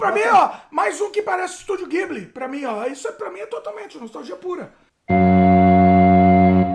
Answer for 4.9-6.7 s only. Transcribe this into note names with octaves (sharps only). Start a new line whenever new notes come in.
F#2 F5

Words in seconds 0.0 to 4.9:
Pra mim, tamo- ó, mais um que parece Estúdio Ghibli. Pra mim, ó, isso é, pra mim é totalmente nostalgia pura.